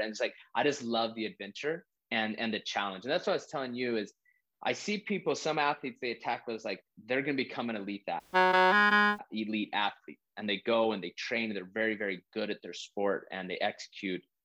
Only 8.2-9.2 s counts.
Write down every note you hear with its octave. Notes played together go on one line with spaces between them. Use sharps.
F#3
F#3
G#3
G#3